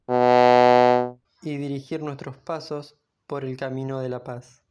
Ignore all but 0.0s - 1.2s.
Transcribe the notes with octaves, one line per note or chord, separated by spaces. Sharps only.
B2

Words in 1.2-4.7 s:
y dirigir nuestros pasos por el camino de la paz.